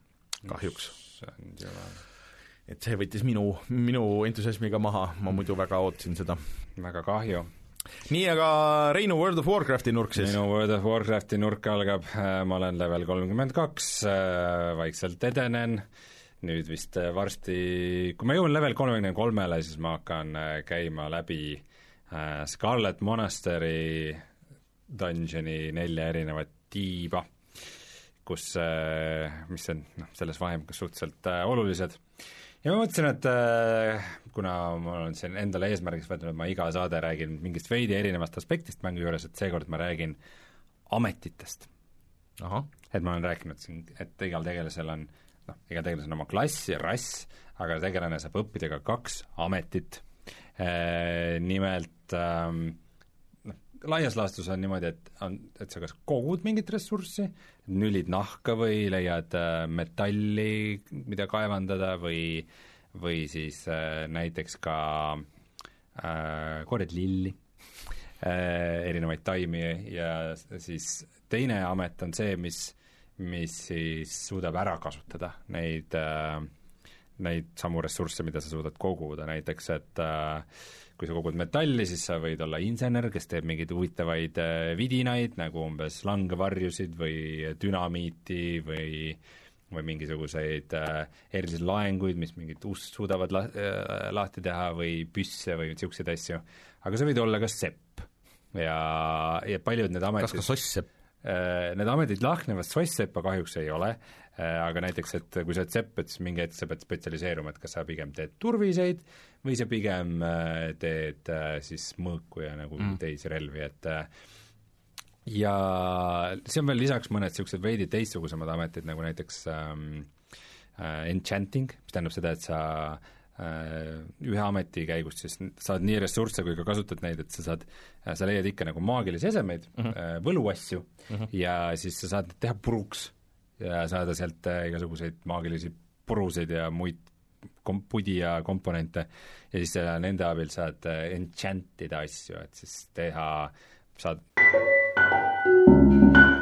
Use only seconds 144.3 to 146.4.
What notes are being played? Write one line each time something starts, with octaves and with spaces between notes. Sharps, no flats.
B6
C#5
F#6
G5
F#4
C#2
C#2
F#6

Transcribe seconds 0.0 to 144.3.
kahjuks. see on jõle et see võttis minu, minu entusiasmiga maha, ma muidu väga ootasin seda. väga kahju. nii, aga Reinu World of Warcrafti nurk siis. minu World of Warcrafti nurk algab, ma olen level kolmkümmend kaks, vaikselt edenen, nüüd vist äh, varsti, kui ma jõuan level kolmekümne kolmele, siis ma hakkan äh, käima läbi äh, Scarlet Monastery dungeoni nelja erinevat tiiba, kus, mis on noh, selles vahemikus suhteliselt äh, olulised ja ma mõtlesin, et äh, kuna ma olen siin endale eesmärgiks võtnud, et ma iga saade räägin mingist veidi erinevast aspektist mängu juures, et seekord ma räägin ametitest. et ma olen rääkinud siin, et igal tegelasel on noh, igal tegelasel on oma klass ja rass, aga tegelane saab õppida ka kaks ametit e,. Nimelt noh, laias laastus on niimoodi, et on, et sa kas kogud mingit ressurssi, nülid nahka või leiad äh, metalli, mida kaevandada või, või siis äh, näiteks ka äh, korjad lilli äh, erinevaid taimi ja siis teine amet on see, mis, mis siis suudab ära kasutada neid äh, neid samu ressursse, mida sa suudad koguda, näiteks et äh, kui sa kogud metalli, siis sa võid olla insener, kes teeb mingeid huvitavaid äh, vidinaid, nagu umbes langevarjusid või dünamiiti või või mingisuguseid äh, erilisi laenguid, mis mingit ust suudavad la- äh,, lahti teha või püsse või niisuguseid asju, aga sa võid olla ka sepp ja, ja paljud need ametid kas ka soss-sepp? Äh, Need ametid lahknevad soss-seppa kahjuks ei ole, aga näiteks, et kui sa oled sepp, et siis mingi hetk sa pead spetsialiseeruma, et kas sa pigem teed turviseid või sa pigem äh, teed äh, siis mõõku ja nagu mm. teisi relvi, et äh, ja see on veel lisaks mõned niisugused veidi teistsugusemad ametid, nagu näiteks ähm, äh, enchanting, mis tähendab seda, et sa äh, ühe ameti käigust siis saad nii ressursse kui ka kasutad neid, et sa saad, sa leiad ikka nagu maagilisi esemeid mm, -hmm. võluasju mm -hmm. ja siis sa saad teha puruks ja saada sealt äh, igasuguseid maagilisi puruseid ja muid kom-, pudi ja komponente ja siis äh, nende abil saad äh, enchant ida asju, et siis teha, saad